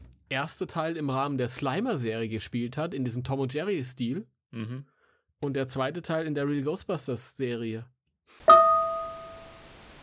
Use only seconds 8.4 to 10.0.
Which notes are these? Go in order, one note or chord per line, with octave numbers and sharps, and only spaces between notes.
E5 D#6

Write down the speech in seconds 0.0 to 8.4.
erste Teil im Rahmen der Slimer-Serie gespielt hat, in diesem Tom und Jerry-Stil. Mhm. Und der zweite Teil in der Real Ghostbusters-Serie.